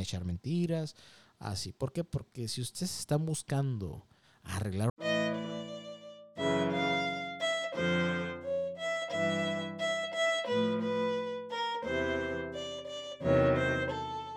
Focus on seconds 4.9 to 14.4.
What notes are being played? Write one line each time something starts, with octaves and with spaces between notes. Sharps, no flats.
A2 E3 D#5
D5
F#2 C#3 E3 E5
F5
E5
F2 D3 F3 C5
C#5
E5
G2 E3 E5
E5
E5
A2 F3 B4
B4
A#4
E2 C3 E3 C5
D5
D5
E2 C3 D#3 F#3 C#5
C5
A4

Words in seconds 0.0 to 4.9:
echar mentiras. Así. ¿Por qué? Porque si ustedes están buscando arreglar